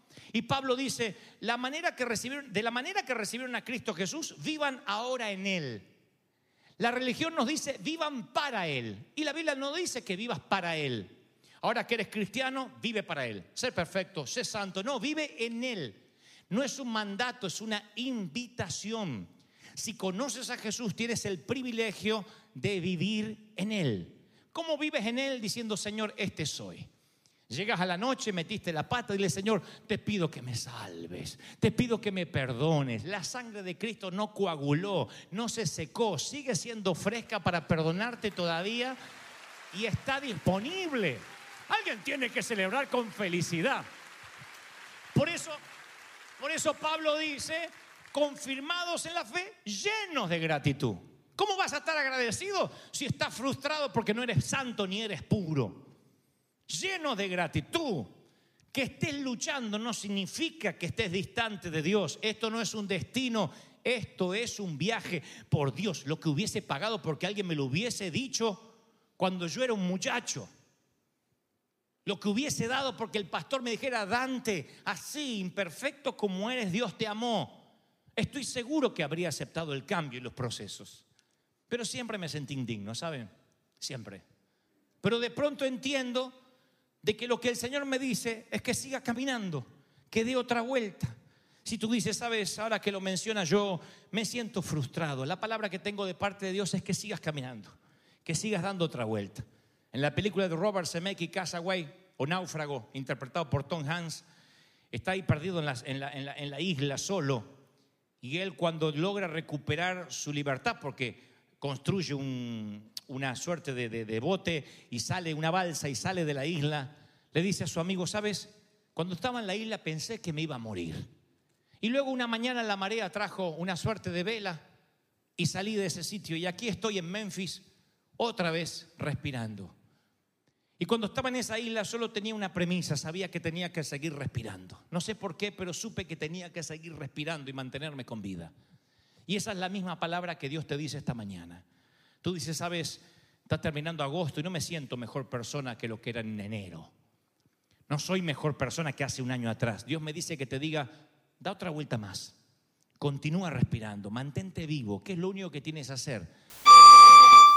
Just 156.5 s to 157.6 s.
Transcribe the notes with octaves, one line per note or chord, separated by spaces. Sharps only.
D6